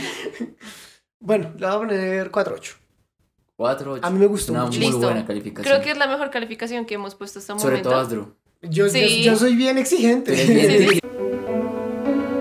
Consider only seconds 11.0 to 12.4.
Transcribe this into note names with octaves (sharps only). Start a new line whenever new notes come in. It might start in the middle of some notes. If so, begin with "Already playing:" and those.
B3
G3
B3
A3
B3
B3
B3
C#4
B3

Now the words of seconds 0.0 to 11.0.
Bueno, le voy a poner 4-8. 4, 8. A mí me gustó Una mucho. muy Listo. buena calificación. Creo que es la mejor calificación que hemos puesto hasta el Sobre momento. todo Asdru. Yo, Sí. yo soy bien exigente. Tú eres bien Sí, sí, sí.